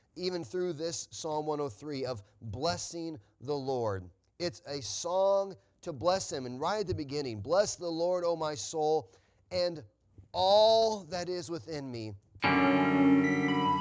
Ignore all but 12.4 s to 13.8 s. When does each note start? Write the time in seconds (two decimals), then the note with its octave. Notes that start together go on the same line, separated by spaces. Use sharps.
12.44 F#2 D3 G3 C#4
13.24 B6
13.48 B5